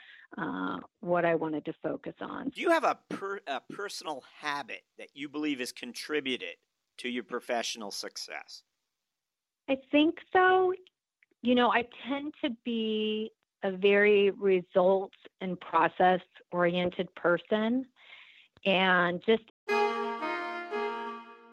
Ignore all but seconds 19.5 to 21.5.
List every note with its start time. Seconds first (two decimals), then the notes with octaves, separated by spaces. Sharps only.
19.69 A#3 G#4
20.20 D#4 F4
20.72 A#3 G#4